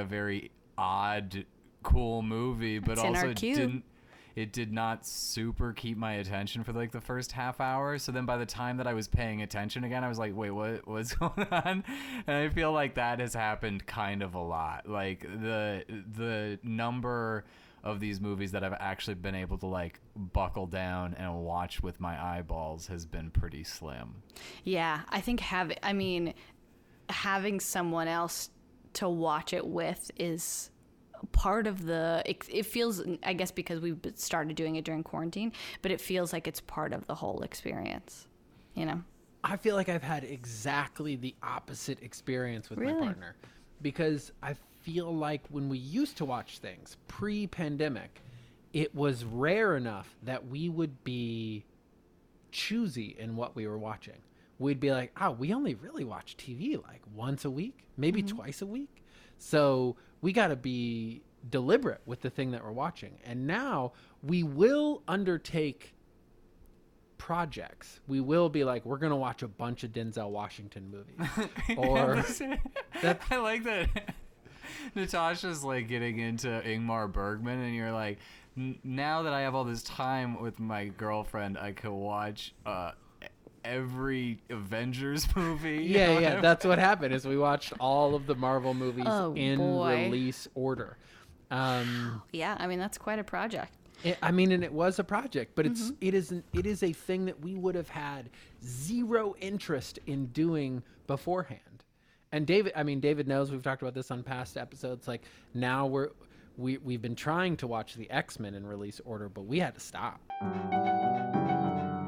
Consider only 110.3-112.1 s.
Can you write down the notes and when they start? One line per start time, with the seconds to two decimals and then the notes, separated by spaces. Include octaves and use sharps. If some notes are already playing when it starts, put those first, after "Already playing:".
Already playing: G5
110.41 G2 F#3
110.72 A2 G3 F#5
110.87 F#5
111.02 B2 G3 F#5
111.17 F#5
111.34 F#2 C#3 E3 G3 G5
111.49 F#5
111.64 F#2 D3 G3